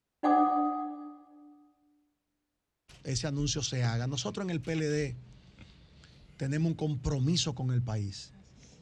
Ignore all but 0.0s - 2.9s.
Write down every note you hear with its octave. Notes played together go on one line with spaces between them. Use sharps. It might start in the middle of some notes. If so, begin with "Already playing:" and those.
D4 D5 F#5 G#5 D6 D#6